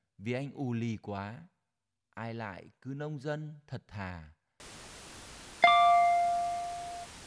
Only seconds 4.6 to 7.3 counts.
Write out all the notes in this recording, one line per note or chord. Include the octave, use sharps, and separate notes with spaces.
F5 D6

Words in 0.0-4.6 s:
vì anh u lì quá. Ai lại cứ nông dân thật thà?